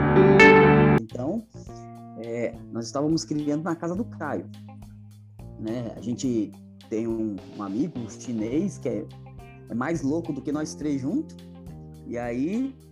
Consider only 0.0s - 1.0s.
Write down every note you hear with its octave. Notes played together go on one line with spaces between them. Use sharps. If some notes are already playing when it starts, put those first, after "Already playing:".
Already playing: E1 D2 D3
G3
D3 A4
D2